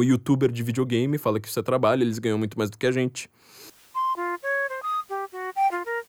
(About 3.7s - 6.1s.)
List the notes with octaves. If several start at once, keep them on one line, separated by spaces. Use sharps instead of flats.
C6
F4
C#5
C5
D#6
G4
F#4
G5
F4
A#4